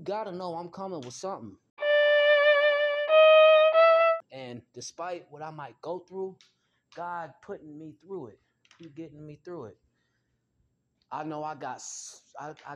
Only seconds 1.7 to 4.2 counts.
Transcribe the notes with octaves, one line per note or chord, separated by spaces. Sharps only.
D5
D#5
E5